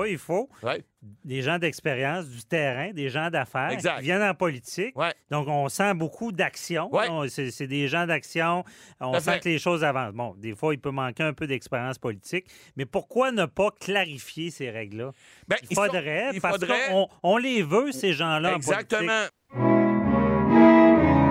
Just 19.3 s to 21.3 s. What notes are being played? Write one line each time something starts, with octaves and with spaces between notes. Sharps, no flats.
B2 G#3 C#4 E4
D#2 C#3 G#3 C#4
E3 A#3 E4 G#4
E2 C#3 G#3 D#4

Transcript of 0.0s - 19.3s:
Il faut. Des gens d'expérience, du terrain, des gens d'affaires qui viennent en politique. Donc, on sent beaucoup d'action. C'est c'est des gens d'action. On sent que les choses avancent. Bon, des fois, il peut manquer un peu d'expérience politique. Mais pourquoi ne pas clarifier ces règles-là? Ben, il faudrait, il parce faudrait- qu'on on les veut, ces gens-là, en Exactement.